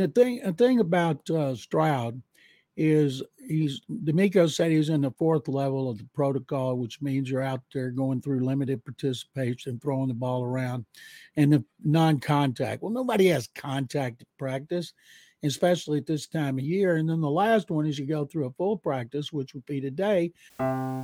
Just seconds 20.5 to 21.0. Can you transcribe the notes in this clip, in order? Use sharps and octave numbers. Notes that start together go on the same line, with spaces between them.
C3 E5